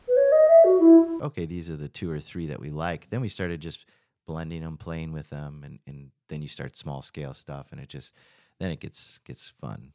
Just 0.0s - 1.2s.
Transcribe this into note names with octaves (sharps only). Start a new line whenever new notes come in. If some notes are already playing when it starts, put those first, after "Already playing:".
B4
C#5
D#5
E5
F#4
E4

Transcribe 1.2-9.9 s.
okay, these are the two or three that we like, then we started just blending them, playing with them, and and then you start small scale stuff, and it just then it gets gets fun.